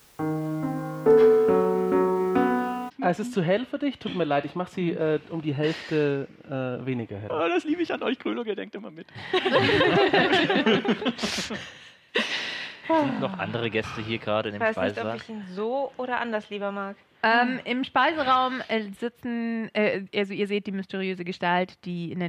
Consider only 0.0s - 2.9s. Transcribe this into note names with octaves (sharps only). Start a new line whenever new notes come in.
D#3
C4
B3 A4
F#3
F#3
B3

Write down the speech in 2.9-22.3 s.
Ah, es ist zu hell für dich? Tut mir leid, ich mache sie äh, um die Hälfte äh, weniger hell. Oh, das liebe ich an euch, Grülo, ihr denkt immer mit. Sind noch andere Gäste hier gerade in Ich dem weiß nicht, ob Speisesaal? ich ihn so oder anders lieber mag. Ähm, Im Speiseraum äh, sitzen, äh, also ihr seht die mysteriöse Gestalt, die in der